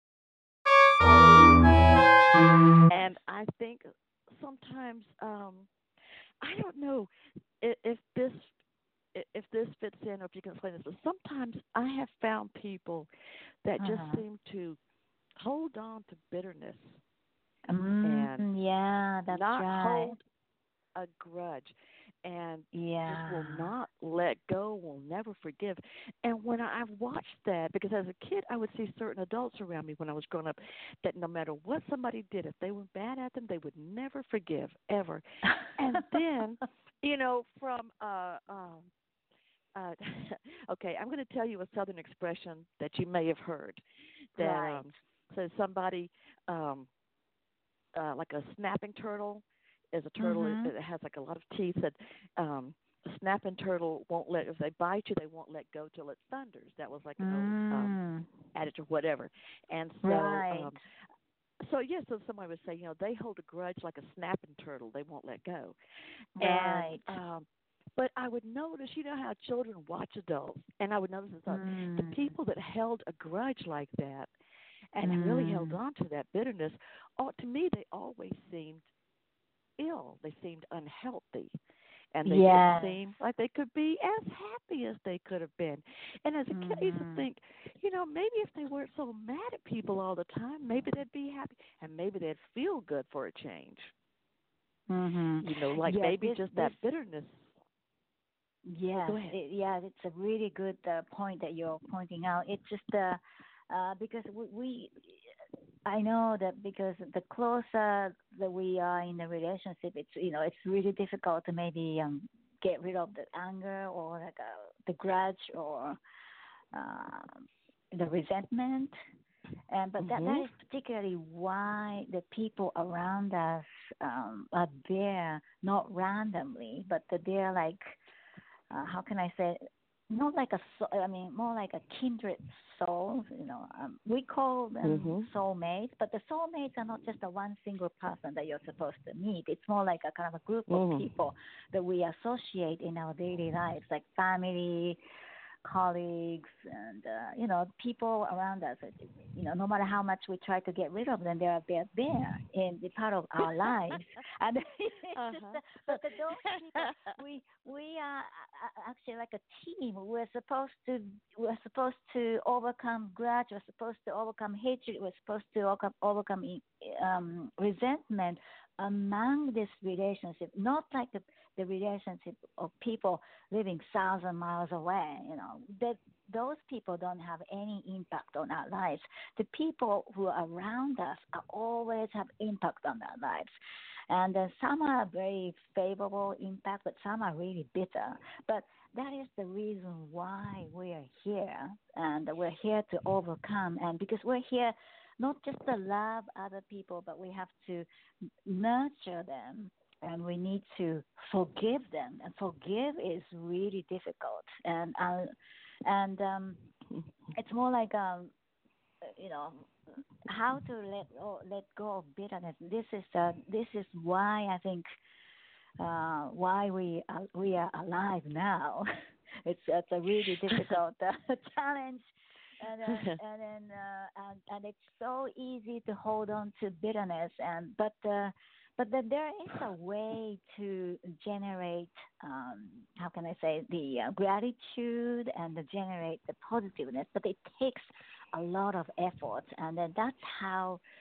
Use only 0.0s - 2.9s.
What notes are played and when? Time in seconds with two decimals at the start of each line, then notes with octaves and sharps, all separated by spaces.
0.66 C#5 D6
1.00 E2 G2 E3 A#4 A5 D6
1.33 D4
1.63 A2 E4 G#5
1.96 C5
2.34 E3 D6